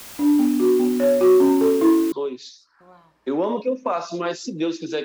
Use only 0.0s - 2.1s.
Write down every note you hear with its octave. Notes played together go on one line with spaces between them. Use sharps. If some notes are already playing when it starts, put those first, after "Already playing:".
D4
B3
F#4
B3
C#5
F#4
C#4
A4
E4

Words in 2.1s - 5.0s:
dois. Uau. Eu amo o que eu faço, mas se Deus quiser